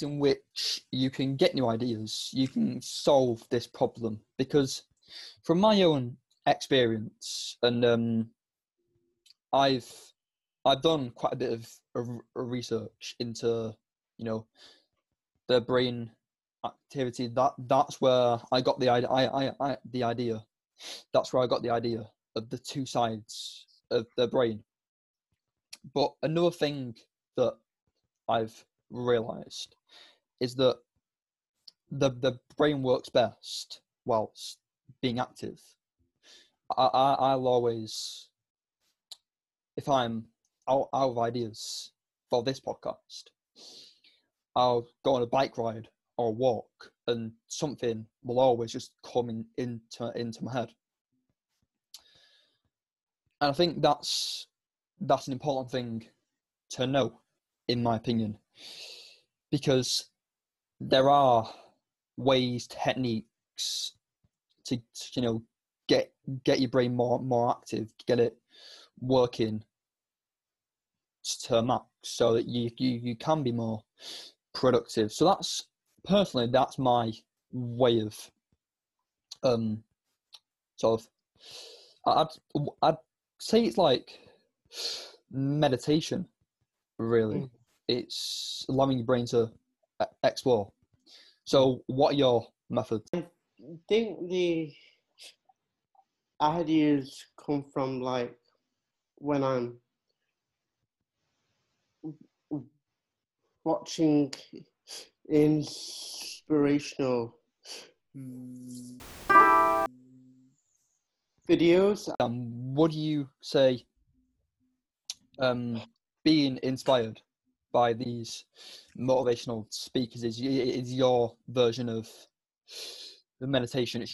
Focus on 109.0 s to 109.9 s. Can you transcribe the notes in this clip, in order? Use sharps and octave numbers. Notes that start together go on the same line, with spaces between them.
G4
E4
A4